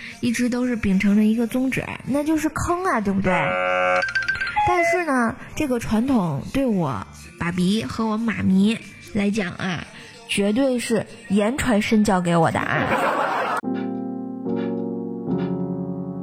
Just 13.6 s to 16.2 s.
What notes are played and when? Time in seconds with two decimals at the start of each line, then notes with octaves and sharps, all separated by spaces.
13.63 A#2 G3 C4 F4
14.45 A#2 F#3 A#3 C#4
15.27 F2 C#3 F#3